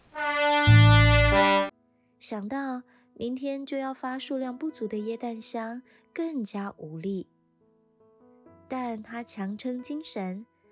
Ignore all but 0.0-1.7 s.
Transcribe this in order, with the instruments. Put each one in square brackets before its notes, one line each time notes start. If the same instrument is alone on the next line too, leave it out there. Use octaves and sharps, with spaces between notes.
[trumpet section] D4
[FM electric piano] A1
[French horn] G3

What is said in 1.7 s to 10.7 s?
想到明天就要发数量不足的椰蛋香，更加无力。但他强撑精神，